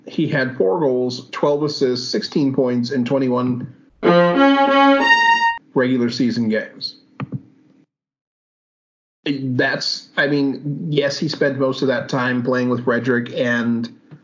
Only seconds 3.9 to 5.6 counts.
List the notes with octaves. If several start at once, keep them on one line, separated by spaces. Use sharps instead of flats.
F3
C#4
C#4
A#5